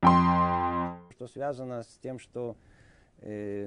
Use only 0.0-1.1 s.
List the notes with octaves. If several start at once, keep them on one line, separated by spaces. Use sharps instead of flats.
F2 G5 C6